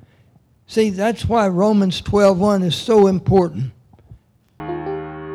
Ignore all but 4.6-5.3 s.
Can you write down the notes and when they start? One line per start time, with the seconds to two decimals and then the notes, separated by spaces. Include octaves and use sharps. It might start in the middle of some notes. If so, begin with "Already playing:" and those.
Already playing: D#2 D#3 G#3
4.69 F4
4.86 G4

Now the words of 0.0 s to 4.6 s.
See, that's why Romans 12.1 is so important.